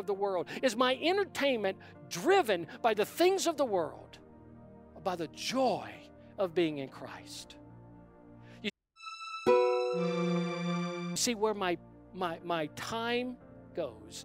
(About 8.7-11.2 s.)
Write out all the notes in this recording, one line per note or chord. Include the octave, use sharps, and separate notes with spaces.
E6
F#4 B4
F3 D6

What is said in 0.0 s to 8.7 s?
of the world? Is my entertainment driven by the things of the world or by the joy of being in Christ? You